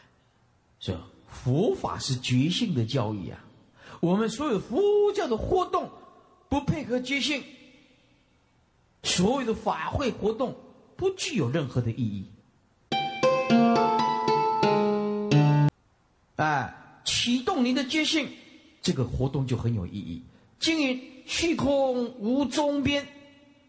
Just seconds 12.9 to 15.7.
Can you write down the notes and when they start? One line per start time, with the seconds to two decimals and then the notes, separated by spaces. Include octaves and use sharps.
12.92 G5
13.23 C5
13.50 A#3
13.76 A4
13.99 B5
14.28 A4
14.63 G#3
15.31 D3